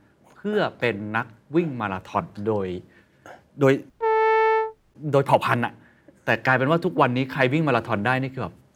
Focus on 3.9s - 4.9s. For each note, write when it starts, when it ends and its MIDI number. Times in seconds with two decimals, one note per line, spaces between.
4.03 4.67 69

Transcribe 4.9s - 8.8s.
โดยเผ่าพันธุ์อะแต่กลายเป็นว่าทุกวันนี้ใครวิ่งมาราธอนได้นี่คือแบบ